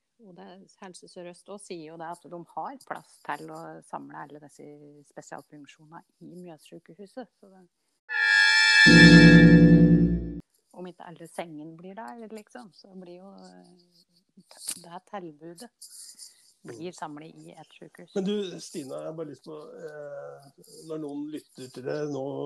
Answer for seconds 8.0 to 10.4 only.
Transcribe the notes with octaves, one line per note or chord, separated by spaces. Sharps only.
A#4 G#5 A5
A#1 E3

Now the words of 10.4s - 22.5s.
om ikke alle sengene blir der, liksom, så blir jo det det tilbudet blir samlet i et sykehus. Men du Stina, jeg har bare lyst på eh, Når noen lytter til det nå,